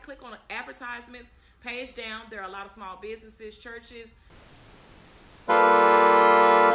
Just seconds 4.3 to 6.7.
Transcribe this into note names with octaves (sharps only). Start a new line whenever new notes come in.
G3 A#3 F4 A4 B4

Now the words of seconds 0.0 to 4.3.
Click on advertisements, page down. There are a lot of small businesses, churches,